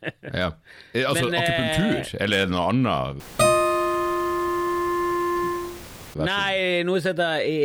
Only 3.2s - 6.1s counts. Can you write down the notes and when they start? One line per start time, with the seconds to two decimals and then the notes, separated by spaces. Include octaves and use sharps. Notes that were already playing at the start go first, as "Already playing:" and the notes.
3.40 F4 D#5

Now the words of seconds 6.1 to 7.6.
Versjon? Nei, noe som heter